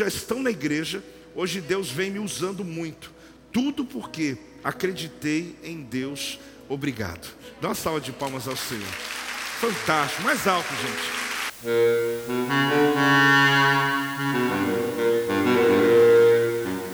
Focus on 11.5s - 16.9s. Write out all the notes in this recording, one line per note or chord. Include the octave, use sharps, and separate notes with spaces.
A#2
B2
C#3
D3
C#3
C#3
B2
G2
A#2
A#2
G2
B2
A#2
G2
A#2
F#2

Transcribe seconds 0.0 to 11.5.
já estão na igreja. Hoje Deus vem me usando muito. Tudo porque acreditei em Deus. Obrigado. Dá uma salva de palmas ao Senhor. Fantástico. Mais alto, gente.